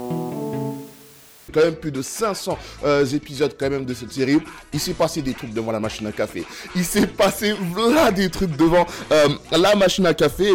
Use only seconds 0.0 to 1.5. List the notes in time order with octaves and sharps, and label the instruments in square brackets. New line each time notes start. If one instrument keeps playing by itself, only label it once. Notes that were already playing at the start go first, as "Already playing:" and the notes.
Already playing: [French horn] B2
[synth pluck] E3
[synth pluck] D3 [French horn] A3
[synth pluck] C#3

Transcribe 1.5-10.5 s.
quand même plus de 500 épisodes quand même de cette série. Il s'est passé des trucs devant la machine à café. Il s'est passé là des trucs devant euh, la machine à café.